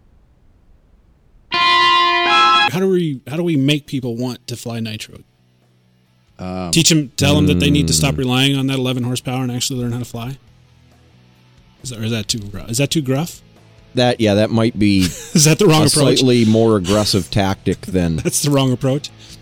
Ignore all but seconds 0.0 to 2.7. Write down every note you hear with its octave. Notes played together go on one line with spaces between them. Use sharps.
F4 B5
G#5 E6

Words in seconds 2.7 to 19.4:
How do we? How do we make people want to fly nitro? Um, Teach them, tell them that they need to stop hmm. relying on that 11 horsepower and actually learn how to fly. Is that, or is that too? gru- Is that too gruff? That yeah, that might be Is that the wrong a approach? slightly more aggressive tactic than That's the wrong approach.